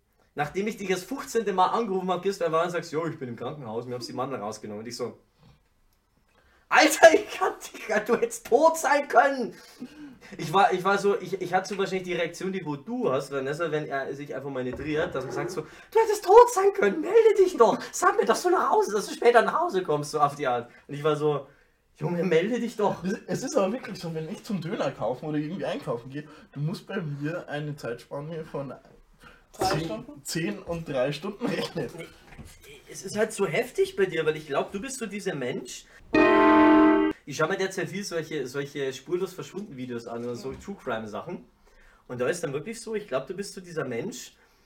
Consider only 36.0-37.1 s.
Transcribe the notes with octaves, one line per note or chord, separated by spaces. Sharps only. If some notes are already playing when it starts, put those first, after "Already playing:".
A3 D#4 F4 G4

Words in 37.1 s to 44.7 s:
Ich schaue mir derzeit viel solche, solche spurlos verschwunden Videos an oder so True Crime Sachen. Und da ist dann wirklich so, ich glaube, du bist so dieser Mensch,